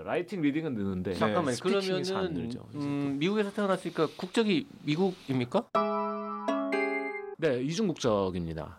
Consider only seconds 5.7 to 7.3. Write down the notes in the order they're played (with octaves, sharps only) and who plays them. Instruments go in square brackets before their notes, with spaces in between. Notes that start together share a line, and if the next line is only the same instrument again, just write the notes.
[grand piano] G#3 [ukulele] E5 [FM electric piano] B5 D6 E6
[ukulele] C#4 E5
[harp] G4 G#4 [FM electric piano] C7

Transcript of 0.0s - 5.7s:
writing, reading은 느는데 잠깐만 speaking이 잘안 그러면은 늘죠. 음, 미국에서 태어났으니까 국적이 미국입니까?